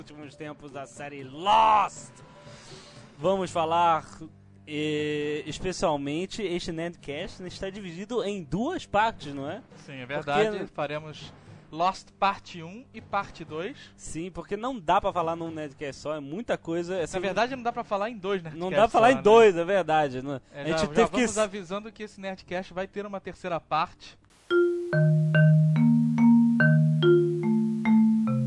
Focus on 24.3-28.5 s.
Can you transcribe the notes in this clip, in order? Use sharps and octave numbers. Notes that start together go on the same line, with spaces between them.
F4
D#3
D#3
A#3
A#3
D#3
F4
A3
A3
C3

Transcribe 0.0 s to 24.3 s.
últimos tempos, a série Lost. Vamos falar eh, especialmente este Nerdcast está dividido em duas partes, não é? Sim, é verdade. Porque- Faremos Lost Parte 1 e Parte 2. Sim, porque não dá pra falar num Nerdcast só, é muita coisa. assim, Na verdade, não dá pra falar em dois, né? não dá pra falar em dois, é verdade. né? É, a já, gente já teve que. vamos avisando que esse Nerdcast vai ter uma terceira parte.